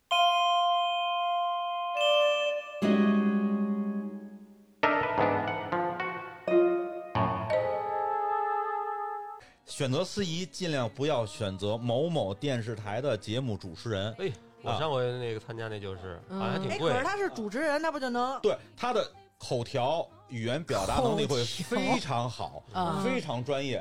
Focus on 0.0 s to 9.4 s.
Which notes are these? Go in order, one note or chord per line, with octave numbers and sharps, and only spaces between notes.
F5 C6 D#7 G7
D5 E7 G7
G3 G#3 C#4 D#4 F#4 D#5
D4 D#4 A4 A#4 D#5 E5
B4
G#2 E3 B3 D4
F#5
F3
F#4
F4 D#5
F#2 A2
G#4 A4 C5 D#5